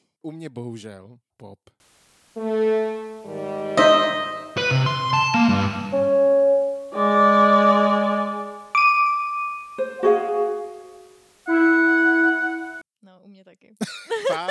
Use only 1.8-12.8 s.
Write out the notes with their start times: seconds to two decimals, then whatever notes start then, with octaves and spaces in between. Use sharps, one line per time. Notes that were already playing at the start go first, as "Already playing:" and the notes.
2.37 A3
3.25 G#2 D#3 G3
3.77 D#4 C5 D#5 E5
4.58 B4
4.71 C3
4.86 C6
5.13 A5
5.34 A#3
5.49 G2
5.92 C#4
6.94 G#3 D5
8.75 D6 D#7
9.78 C5
10.03 F#4 G#4 F5
11.47 E4 F#5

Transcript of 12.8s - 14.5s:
No, u mě taky.